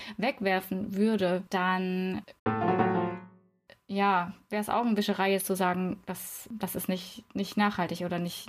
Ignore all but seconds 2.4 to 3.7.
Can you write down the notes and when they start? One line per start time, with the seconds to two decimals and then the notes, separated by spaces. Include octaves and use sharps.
2.46 A2 A3 A4
2.61 F3 F4
2.68 F#3 F#4
2.78 A2 F#3 F#4
2.95 F3